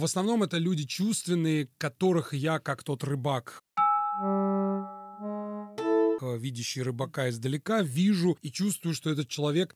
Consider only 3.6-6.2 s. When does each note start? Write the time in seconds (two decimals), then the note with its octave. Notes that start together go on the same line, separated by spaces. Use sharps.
3.77 G#5 E6
4.15 G3
5.16 G#3
5.78 E4 A4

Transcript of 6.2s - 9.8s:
э, видящий рыбака издалека, вижу и чувствую, что этот человек